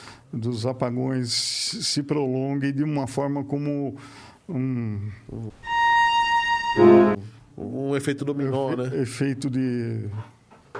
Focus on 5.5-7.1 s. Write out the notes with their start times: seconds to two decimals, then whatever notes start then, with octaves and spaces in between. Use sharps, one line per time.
5.67 A#5
6.77 G#2 C3 G#3 A3 F4